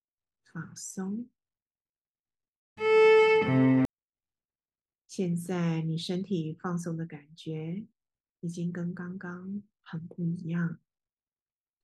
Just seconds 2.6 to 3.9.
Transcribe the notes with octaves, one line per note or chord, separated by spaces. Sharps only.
A4
C3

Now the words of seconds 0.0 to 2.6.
放松。